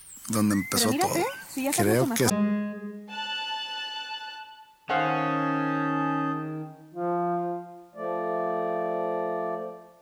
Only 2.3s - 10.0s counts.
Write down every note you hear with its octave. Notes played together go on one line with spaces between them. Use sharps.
G#3
A5 F#6
D#3 C#4 G#4 C5 F5 F#5 A5 G6
F3 F4
F3 A3 D5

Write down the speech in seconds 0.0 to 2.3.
Donde empezó mírate, todo. si Creo que mejor.